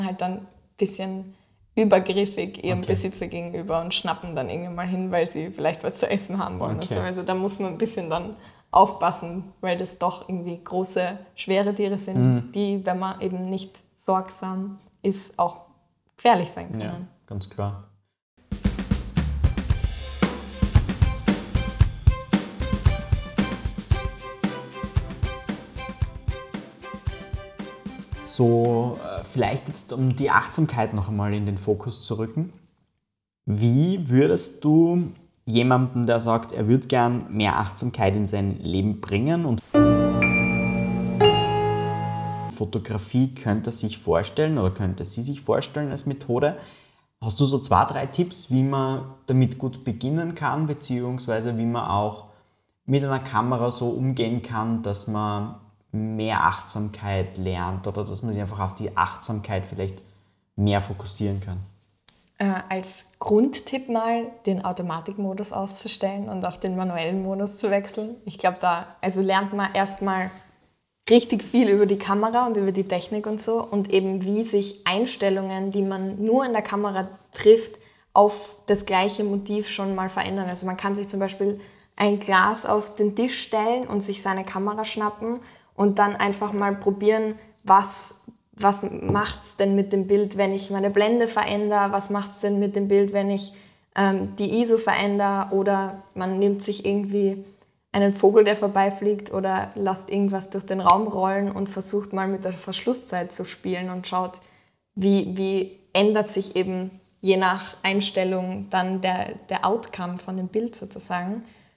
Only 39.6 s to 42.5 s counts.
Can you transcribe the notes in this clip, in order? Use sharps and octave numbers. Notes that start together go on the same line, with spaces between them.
B1 A#2 D4
D7
A2 E3 G#4 F7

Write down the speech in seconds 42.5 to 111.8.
Fotografie könnte er sich vorstellen oder könnte sie sich vorstellen als Methode, hast du so zwei, drei Tipps, wie man damit gut beginnen kann, beziehungsweise wie man auch mit einer Kamera so umgehen kann, dass man mehr Achtsamkeit lernt oder dass man sich einfach auf die Achtsamkeit vielleicht mehr fokussieren kann? Äh, als Grundtipp mal den Automatikmodus auszustellen und auf den manuellen Modus zu wechseln. Ich glaube, da also lernt man erstmal richtig viel über die Kamera und über die Technik und so und eben wie sich Einstellungen, die man nur in der Kamera trifft, auf das gleiche Motiv schon mal verändern. Also man kann sich zum Beispiel ein Glas auf den Tisch stellen und sich seine Kamera schnappen und dann einfach mal probieren, was was macht es denn mit dem Bild, wenn ich meine Blende verändere? Was macht es denn mit dem Bild, wenn ich ähm, die ISO verändere? Oder man nimmt sich irgendwie einen Vogel, der vorbeifliegt oder lasst irgendwas durch den Raum rollen und versucht mal mit der Verschlusszeit zu spielen und schaut, wie, wie ändert sich eben je nach Einstellung dann der, der Outcome von dem Bild sozusagen.